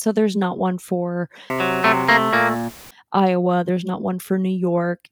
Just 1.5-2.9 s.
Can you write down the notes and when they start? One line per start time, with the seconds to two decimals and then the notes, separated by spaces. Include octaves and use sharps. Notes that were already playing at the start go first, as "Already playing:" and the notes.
Already playing: C3
1.60 F#3
1.84 C3 A3
2.09 A3 A#3
2.33 A#2 A#3